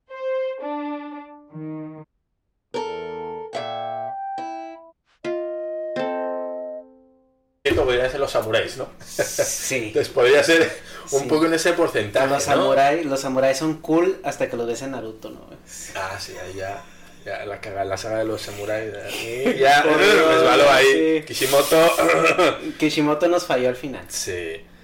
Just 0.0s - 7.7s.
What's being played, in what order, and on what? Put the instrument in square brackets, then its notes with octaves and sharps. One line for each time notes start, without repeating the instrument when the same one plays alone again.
[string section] C5
D4
D#3
[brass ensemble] E2 [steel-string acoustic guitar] A4 A#4
[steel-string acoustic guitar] A#2 E5 F#5 [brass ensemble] G5
[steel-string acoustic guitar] E4
[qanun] F4 [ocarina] D#5
[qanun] C4 A4